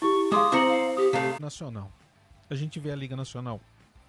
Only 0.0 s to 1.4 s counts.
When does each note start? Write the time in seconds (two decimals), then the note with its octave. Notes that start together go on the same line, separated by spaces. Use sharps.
0.02 E4 G4 C#6
0.32 G#3 F5 C6 D6 D#6
0.52 C4 E4 C5 A#5 C#7 F#7
0.69 F5
0.97 G4 D#6
1.13 C3 A3 F5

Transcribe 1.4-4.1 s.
Nacional. A gente vê a Liga Nacional